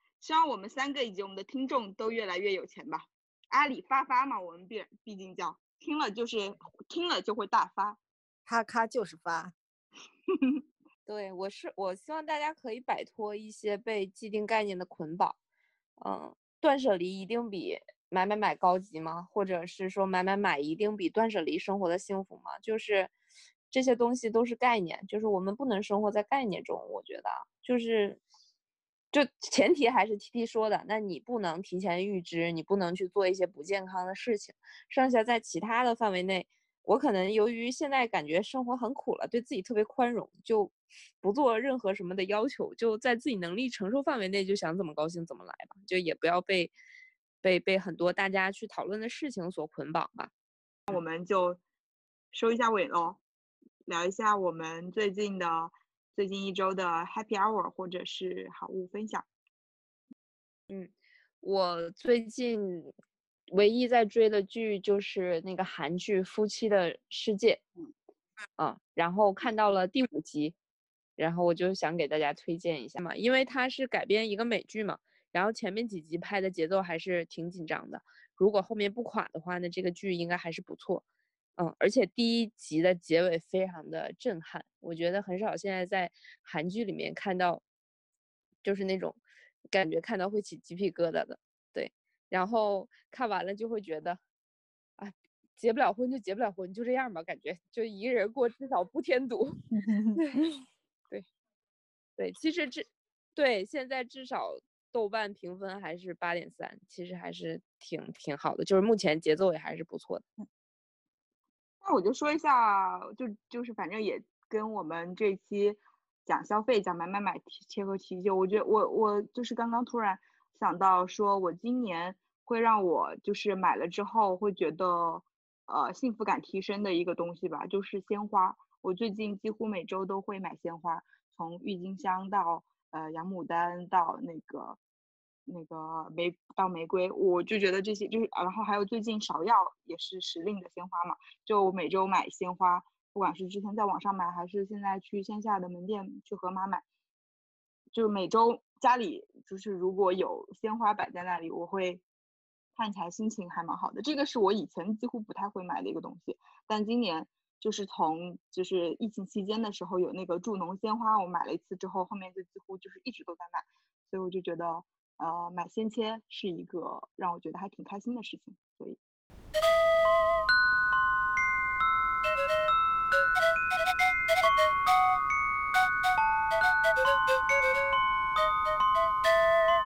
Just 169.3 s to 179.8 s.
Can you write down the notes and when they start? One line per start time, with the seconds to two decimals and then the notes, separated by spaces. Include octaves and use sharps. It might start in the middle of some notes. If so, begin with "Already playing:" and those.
169.54 D#5
169.62 E5 D#6
170.05 C6
170.49 F#6
170.93 C6
171.37 C7
171.80 E6
172.24 D#5 E7
172.36 C#5
172.48 D#5
172.68 E6
173.12 C#5 F#6
173.35 F#5
173.41 E5
173.56 D#7
173.71 F#5
173.78 E5
173.85 F#5
173.99 F#5 C7
174.28 E5
174.35 F#5
174.42 E5 C#6
174.57 D#5
174.86 F#5 D#6
175.30 C#7
175.74 F#5 F#6
176.04 F#5
176.18 A5
176.51 E5
176.61 F#5 F#6
176.84 E5
176.96 C5
177.05 C#5 C6
177.28 C5
177.49 C#5 C#7
177.62 C5
177.74 C#5
177.93 C6
178.36 D#5 D#6
178.65 D#5
178.80 C6
178.95 E5
179.24 E5 A6
179.68 C6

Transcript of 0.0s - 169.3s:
希望我们三个以及我们的听众都越来越有钱吧。阿里发发嘛，我们毕毕竟叫听了就是听了就会大发，咔咔就是发。对，我是我希望大家可以摆脱一些被既定概念的捆绑。嗯，断舍离一定比买买买高级吗？或者是说买买买一定比断舍离生活的幸福吗？就是。这些东西都是概念，就是我们不能生活在概念中。我觉得，就是，就前提还是 T T 说的，那你不能提前预知，你不能去做一些不健康的事情。剩下在其他的范围内，我可能由于现在感觉生活很苦了，对自己特别宽容，就不做任何什么的要求，就在自己能力承受范围内，就想怎么高兴怎么来吧，就也不要被被被很多大家去讨论的事情所捆绑吧。那我们就收一下尾喽。聊一下我们最近的 最近一周的 Happy Hour 或者是好物分享。嗯，我最近唯一在追的剧就是那个韩剧《夫妻的世界》。嗯，啊然后看到了第五集，然后我就想给大家推荐一下嘛，因为它是改编一个美剧嘛，然后前面几集拍的节奏还是挺紧张的，如果后面不垮的话，那这个剧应该还是不错。嗯，而且第一集的结尾非常的震撼，我觉得很少现在在韩剧里面看到，就是那种感觉看到会起鸡皮疙瘩的。对，然后看完了就会觉得，啊，结不了婚就结不了婚，就这样吧，感觉就一个人过至少不添堵。对，对，对，其实这对现在至少豆瓣评分还是八点三，其实还是挺挺好的，就是目前节奏也还是不错的。那我就说一下，就就是反正也跟我们这期讲消费、讲买买买切合题。就我觉得我我就是刚刚突然想到，说我今年会让我就是买了之后会觉得呃幸福感提升的一个东西吧，就是鲜花。我最近几乎每周都会买鲜花，从郁金香到呃洋牡丹到那个。那个玫到玫瑰，我就觉得这些就是，然后还有最近芍药也是时令的鲜花嘛，就每周买鲜花，不管是之前在网上买，还是现在去线下的门店去盒马买，就每周家里就是如果有鲜花摆在那里，我会看起来心情还蛮好的。这个是我以前几乎不太会买的一个东西，但今年就是从就是疫情期间的时候有那个助农鲜花，我买了一次之后，后面就几乎就是一直都在买，所以我就觉得。呃，买鲜切是一个让我觉得还挺开心的事情，所以，